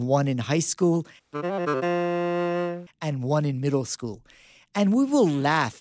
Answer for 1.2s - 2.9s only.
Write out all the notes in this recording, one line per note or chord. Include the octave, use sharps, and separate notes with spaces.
D3
F3
G3
F3
D3
C3
F3